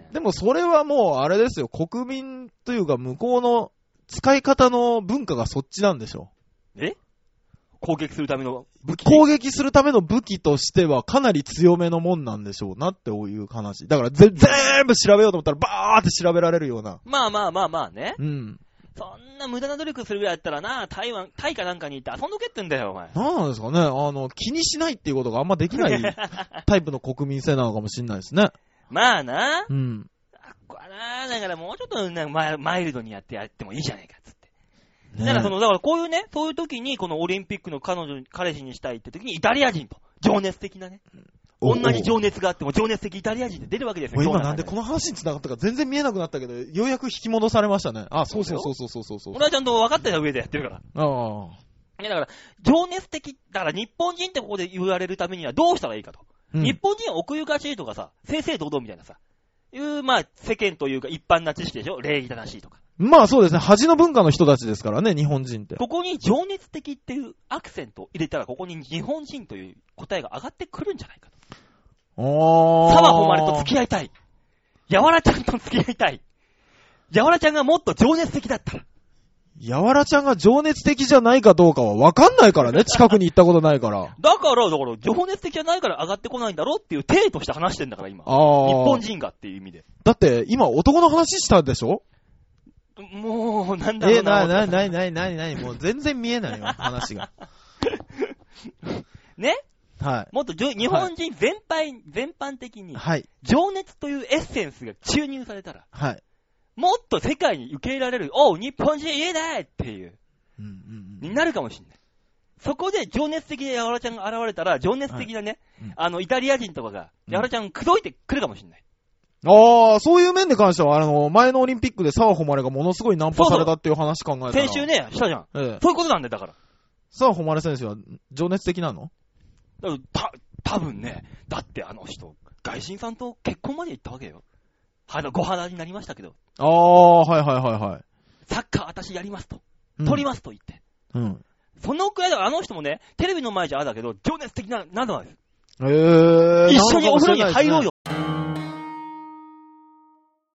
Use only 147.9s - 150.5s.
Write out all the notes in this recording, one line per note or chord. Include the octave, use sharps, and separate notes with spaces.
E2 D#3
D#4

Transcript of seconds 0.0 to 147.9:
でもそれはもうあれですよ、国民というか向こうの使い方の文化がそっちなんでしょえ？攻撃するための武器。攻撃するための武器としてはかなり強めのもんなんでしょうなっていう話。だからぜ全部調べようと思ったらバーって調べられるような。まあまあまあまあね。うん。そんな無駄な努力するぐらいだったらな、台湾、タイかなんかに行って遊んどけってんだよ、お前。なんなんですかねあの、気にしないっていうことがあんまできないタイプの国民性なのかもしれないですね。まあな。うん。あっこはな、だからもうちょっとなマイマイルドにやってやってもいいじゃないか、つって。ねだからその、だからこういうね、そういう時にこのオリンピックの彼女に、彼氏にしたいって時にイタリア人と、情熱的なね。同じ情熱があっても情熱的イタリア人って出るわけですよ。今なんでこの話に繋がったか全然見えなくなったけど、ようやく引き戻されましたね。あ、そうそうそうそうそうそうそう。俺はちゃんと分かったよ、上でやってるから。ああ。いやだから、情熱的、だから日本人ってここで言われるためにはどうしたらいいかと。うん日本人は奥ゆかしいとかさ、正々堂々みたいなさ、いう、まあ、世間というか一般な知識でしょ礼儀正しいとか。まあそうですね。恥の文化の人たちですからね、日本人って。ここに情熱的っていうアクセントを入れたら、ここに日本人という答えが上がってくるんじゃないかと。ああ。沢誉と付き合いたい。やわらちゃんと付き合いたい。やわらちゃんがもっと情熱的だったら。やわらちゃんが情熱的じゃないかどうかはわかんないからね。近くに行ったことないから。だから、だから、情熱的じゃないから上がってこないんだろうっていう体として話してんだから、今。日ああ。本人がっていう意味で。だって、今男の話したでしょ？もう、なんだろえ、うな。な、な、な、な、な、な、もう全然見えないよ、話が。ねはもっと日本人全般、全般的い。に、はい。情熱というエッセンスが注入されたら、はい。もっと世界に受け入れられる、おう、日本人いいねっていう、うんうんになるかもしれない。そこで情熱的なやわらちゃんが現れたら、情熱的なね、うんあの、イタリア人とかが、うんやわらちゃん口説いてくるかもしれない。ああ、そういう面で関しては、あの、前のオリンピックで沢誉がものすごいナンパされたっていう話考えたら。先週。ね、したじゃん。ええ。そういうことなんだよ、だから。沢誉選手は情熱的なの？た、多分ね、だってあの人、外人さんと結婚まで行ったわけよ。はな、ご肌になりましたけど、ああ、はいはいはいはい。サッカー私やりますと。うん取りますと言って。うん。そのくらいだあの人もね、テレビの前じゃあれだけど、情熱的な、なのです。ええ一緒にお風呂に入ろうよ。